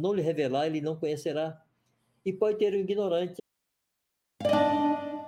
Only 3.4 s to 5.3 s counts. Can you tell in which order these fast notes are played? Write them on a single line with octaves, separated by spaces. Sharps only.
F5 D5 D#5 D4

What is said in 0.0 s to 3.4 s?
não lhe revelar, ele não conhecerá. E pode ter um ignorante,